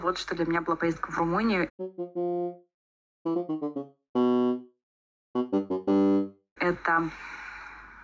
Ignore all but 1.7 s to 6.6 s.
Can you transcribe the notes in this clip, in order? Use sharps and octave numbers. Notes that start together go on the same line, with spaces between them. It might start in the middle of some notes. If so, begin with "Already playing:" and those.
F#3
F3
F3
E3
F3
D#3
D3
C#3
B2
B2
G2
F#2
G2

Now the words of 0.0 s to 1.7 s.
Вот что для меня была поездка в Румынию.